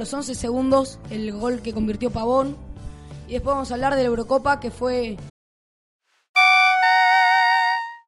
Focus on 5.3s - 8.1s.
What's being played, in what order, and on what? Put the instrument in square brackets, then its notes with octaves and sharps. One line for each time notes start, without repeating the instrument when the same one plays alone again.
[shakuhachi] F#5 [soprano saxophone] D6
[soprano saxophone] A#5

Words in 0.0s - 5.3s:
los 11 segundos, el gol que convirtió Pavón. Y después vamos a hablar de la Eurocopa, que fue